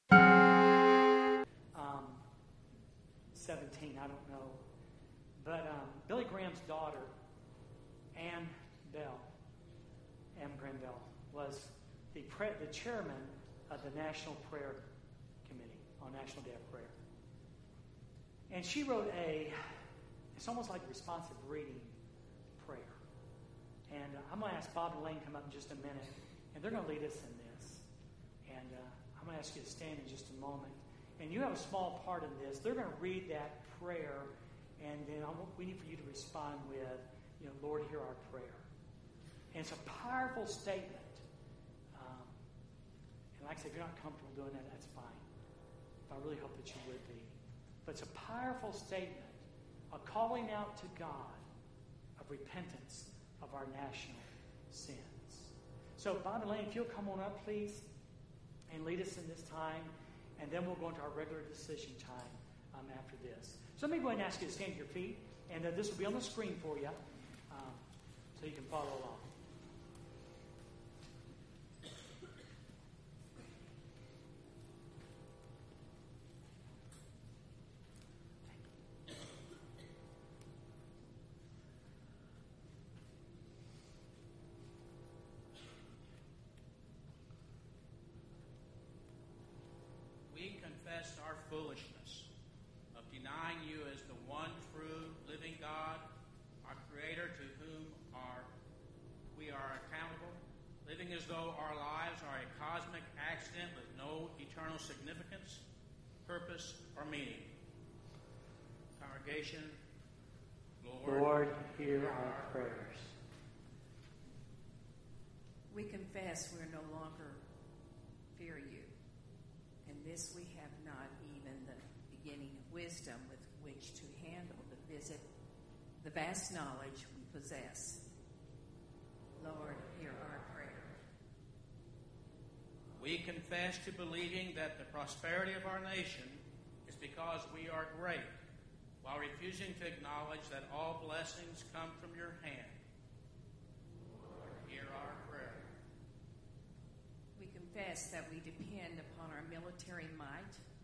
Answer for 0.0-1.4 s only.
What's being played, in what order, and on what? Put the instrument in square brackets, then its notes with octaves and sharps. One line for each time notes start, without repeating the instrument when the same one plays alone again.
[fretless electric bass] F#3 [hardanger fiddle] C4 [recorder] G#4 [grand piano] F#5 F6 C#7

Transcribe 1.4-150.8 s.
um, 17, I don't know. But um, Billy Graham's daughter, Ann Bell, Ann Bell, was the, pre- the chairman of the National Prayer Committee on National Day of Prayer. And she wrote a, it's almost like responsive reading prayer. And uh, I'm going to ask Bob and Lane to come up in just a minute, and they're going to lead us in this. And uh, I'm going to ask you to stand in just a moment. And you have a small part in this. They're going to read that prayer, and then I want, we need for you to respond with, you know, Lord, hear our prayer. And it's a powerful statement. Um, and like I said, if you're not comfortable doing that, that's fine. But I really hope that you would be. But it's a powerful statement, a calling out to God of repentance of our national sins. So, Bob and Lane, if you'll come on up, please, and lead us in this time, and then we'll go into our regular decision time um, after this. So, let me go ahead and ask you to stand to your feet, and uh, this will be on the screen for you so you can follow along. we confess our foolishness of denying you as the one true living God, our Creator to whom we are accountable, living as though our lives are a cosmic accident with no eternal significance, purpose, or meaning. Congregation, Lord, Lord, hear our prayers. We confess we're no longer fear you. And this we have not even the beginning of wisdom with which to handle the visit, the vast knowledge we possess. Lord, hear our prayer. we confess to believing that the prosperity of our nation is because we are great, while refusing to acknowledge that all blessings come from your hand. Lord, hear our prayer. We confess that we depend upon our military might